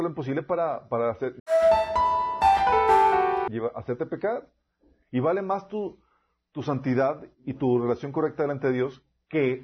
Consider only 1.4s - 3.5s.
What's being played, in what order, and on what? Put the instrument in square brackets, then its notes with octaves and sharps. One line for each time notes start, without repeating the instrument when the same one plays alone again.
[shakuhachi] E5
[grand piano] A5
B5
[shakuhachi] G5 [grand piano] A5
[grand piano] G5
B4
A4
[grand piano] G4 [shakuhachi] A5
[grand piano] F#4